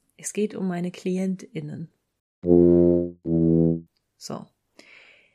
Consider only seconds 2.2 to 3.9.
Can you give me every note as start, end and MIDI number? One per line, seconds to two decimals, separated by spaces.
2.45 3.04 41
3.26 3.70 40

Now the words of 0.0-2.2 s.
Es geht um meine KlientInnen.